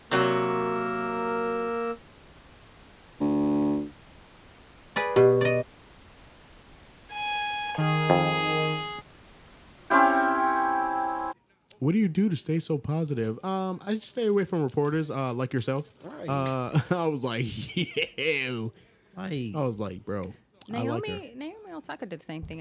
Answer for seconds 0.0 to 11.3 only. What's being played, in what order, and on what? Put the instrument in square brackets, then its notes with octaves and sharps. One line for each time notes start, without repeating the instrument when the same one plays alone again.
[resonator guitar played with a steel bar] C3 F#3 [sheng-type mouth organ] A#3 A#4 E6
[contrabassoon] D2
[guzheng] G#4 B4 D5
[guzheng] B2 [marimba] G4
[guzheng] D5 D#5
[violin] G#5
[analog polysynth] D#3 [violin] G#4
[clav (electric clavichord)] F2
[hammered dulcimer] C4 C#4 E4 G4